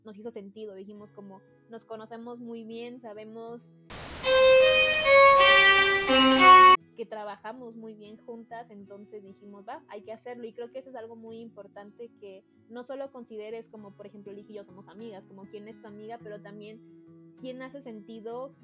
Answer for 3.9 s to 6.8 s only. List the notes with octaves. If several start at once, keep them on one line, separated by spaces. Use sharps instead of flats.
C5
D#5
C#5
G4
C4
F#4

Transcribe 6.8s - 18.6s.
que trabajamos muy bien juntas, entonces dijimos, va, hay que hacerlo. Y creo que eso es algo muy importante que no solo consideres como, por ejemplo, Ligia y yo somos amigas, como quién es tu amiga, pero también quién hace sentido